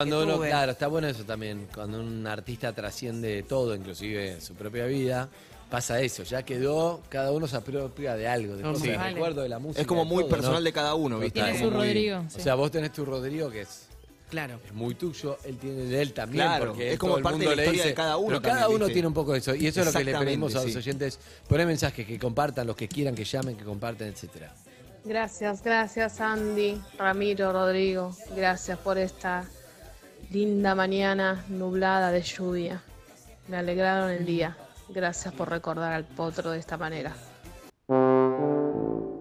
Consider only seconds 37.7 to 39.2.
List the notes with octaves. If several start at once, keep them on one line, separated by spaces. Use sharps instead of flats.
C3
D3
A1